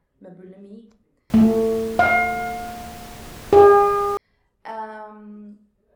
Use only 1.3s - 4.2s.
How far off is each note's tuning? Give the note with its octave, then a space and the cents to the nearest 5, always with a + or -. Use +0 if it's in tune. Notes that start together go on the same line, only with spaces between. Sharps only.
A3 +30
F5 +30
G#4 -40